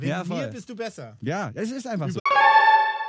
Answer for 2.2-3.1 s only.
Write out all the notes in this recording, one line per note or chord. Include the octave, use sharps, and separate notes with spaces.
C#6
C#5
G#5
A5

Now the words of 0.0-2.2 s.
Wegen Ja, voll. mir bist du besser. Ja, es ist einfach so.